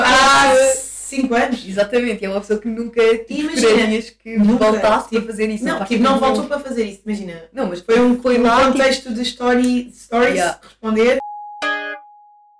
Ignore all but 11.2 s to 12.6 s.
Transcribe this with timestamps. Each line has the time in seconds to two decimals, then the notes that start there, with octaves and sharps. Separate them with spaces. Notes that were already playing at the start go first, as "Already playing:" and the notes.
Already playing: G#5
11.62 D4 G#4 D#5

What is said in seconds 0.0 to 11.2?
há porque- 5 anos. Exatamente, é uma pessoa que nunca tipo, Imagina, esperarias que nunca, voltasse tipo, para fazer isso. Não, tipo, não sentido voltou nenhum. para fazer isso, imagina. Não, mas Foi um, foi um lá, tipo- contexto de story, stories, Yeah. responder.